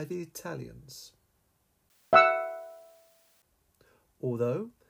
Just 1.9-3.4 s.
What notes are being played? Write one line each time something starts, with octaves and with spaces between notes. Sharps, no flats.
E5 F#5 E6